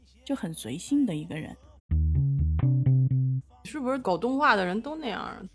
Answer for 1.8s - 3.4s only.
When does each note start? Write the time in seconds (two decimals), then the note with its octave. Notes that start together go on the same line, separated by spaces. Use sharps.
1.91 D#2
2.15 C#3
2.39 D#2
2.62 C3 D4
2.86 C3
3.10 C3